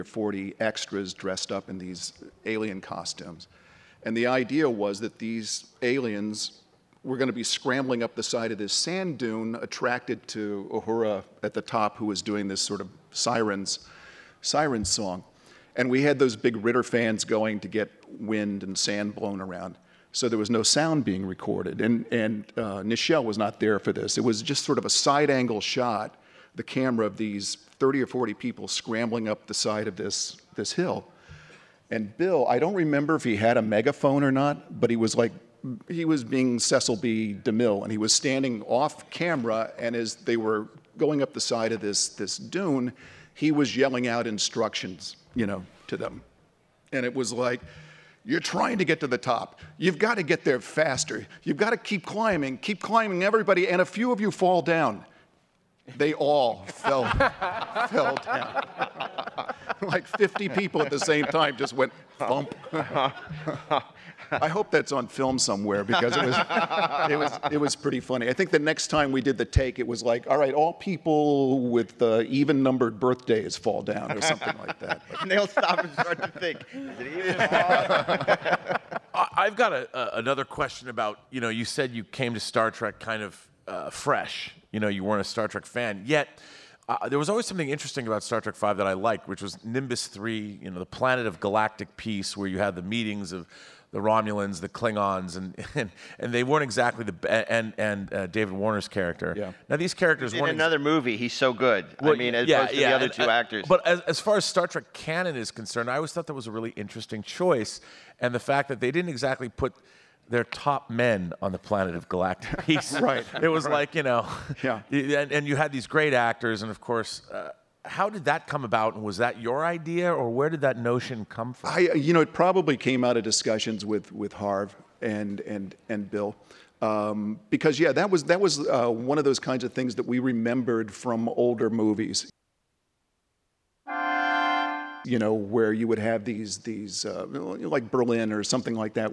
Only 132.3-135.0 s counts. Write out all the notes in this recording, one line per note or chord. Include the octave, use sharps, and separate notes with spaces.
C4 D4 F4 F#5 G5 C6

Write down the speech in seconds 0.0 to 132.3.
or 40 extras dressed up in these alien costumes. And the idea was that these aliens were going to be scrambling up the side of this sand dune, attracted to Uhura at the top, who was doing this sort of sirens, siren song. And we had those big Ritter fans going to get wind and sand blown around. So there was no sound being recorded. And, and uh, Nichelle was not there for this. It was just sort of a side angle shot, the camera of these 30 or 40 people scrambling up the side of this, this hill. And Bill, I don't remember if he had a megaphone or not, but he was like, he was being Cecil B. DeMille, and he was standing off camera, and as they were going up the side of this, this dune, he was yelling out instructions, you know, to them. And it was like, you're trying to get to the top. You've got to get there faster. You've got to keep climbing, keep climbing, everybody, and a few of you fall down. They all fell, fell down. like 50 people at the same time just went bump. I hope that's on film somewhere because it was, it was, it was pretty funny. I think the next time we did the take, it was like, all right, all people with uh, even numbered birthdays fall down or something like that. And they'll stop and start to think, is it even? I- I've got a, a, another question about, you know, you said you came to Star Trek kind of uh, fresh. You know, you weren't a Star Trek fan. Yet, uh, there was always something interesting about Star Trek V that I liked, which was Nimbus 3, you know, the planet of galactic peace, where you had the meetings of the Romulans, the Klingons, and, and, and they weren't exactly the, and, and uh, David Warner's character. Yeah. Now, these characters In weren't. ex- another movie, he's so good. I mean, as opposed to the other and- two uh, actors. But as, as far as Star Trek canon is concerned, I always thought that was a really interesting choice, and the fact that they didn't exactly put their top men on the planet of galactic peace. Right. It was like you know. Yeah. And, and you had these great actors, and of course. Uh, how did that come about, and was that your idea, or where did that notion come from? I, you know, it probably came out of discussions with with Harv and and and Bill, um, because yeah, that was that was uh, one of those kinds of things that we remembered from older movies.